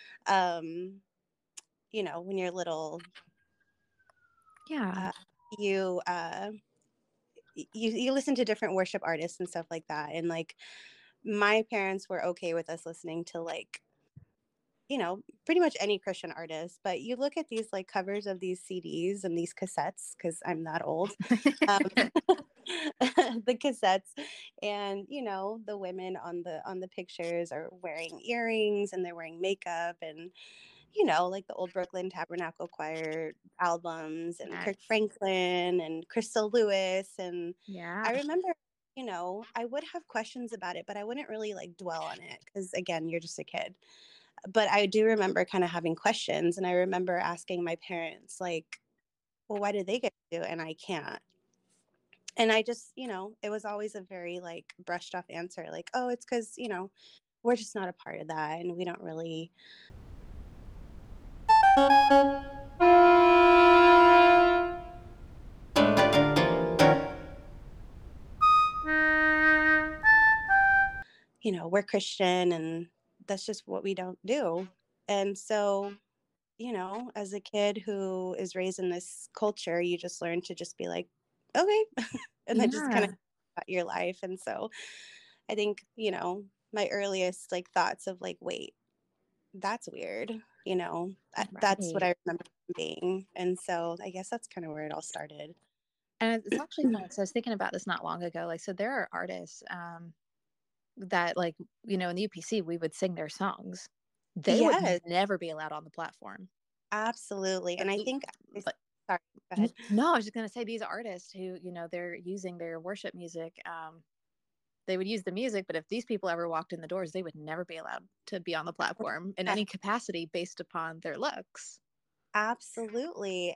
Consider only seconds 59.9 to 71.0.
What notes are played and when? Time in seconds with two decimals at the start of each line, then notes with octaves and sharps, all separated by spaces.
61.49 A5
61.63 G5
61.77 C#4
61.90 G#5
62.10 C#4
62.80 E4 F4
65.76 A2 G#3 A3 D4 B4
65.97 F4 G4 B4 D5
66.13 D3 A#4 F5
66.36 E3 F3 A#3 F4
66.79 A#2 D#3 F3 C#4 F#4 A#4
68.42 D#6
68.86 D#4
70.04 A5
70.50 G5